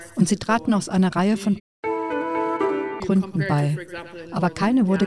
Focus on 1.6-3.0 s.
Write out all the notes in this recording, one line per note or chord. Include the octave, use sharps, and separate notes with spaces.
E4 A4
D4 B4
E4
A4
E4 G4
D4